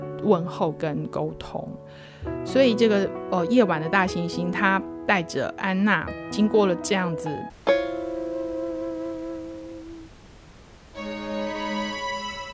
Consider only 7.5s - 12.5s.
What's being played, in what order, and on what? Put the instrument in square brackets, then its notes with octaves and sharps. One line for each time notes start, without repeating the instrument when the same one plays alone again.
[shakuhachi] E4 [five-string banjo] F4 C#5 [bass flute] C5
[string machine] G#3 [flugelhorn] D#4 [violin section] C#5
[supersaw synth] B5
[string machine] E6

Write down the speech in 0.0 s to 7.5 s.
问候跟沟通。所以这个呃夜晚的大猩猩，他带着安娜经过了这样子